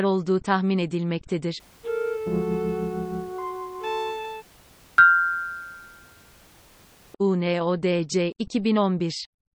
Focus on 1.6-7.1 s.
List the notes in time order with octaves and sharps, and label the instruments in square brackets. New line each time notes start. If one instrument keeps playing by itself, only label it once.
[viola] A4 [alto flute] A#4
[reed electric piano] D2 F3 G#3 [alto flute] F#4
[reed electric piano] C6
[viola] A4 A5
[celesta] F6 G6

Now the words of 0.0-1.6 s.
olduğu tahmin edilmektedir.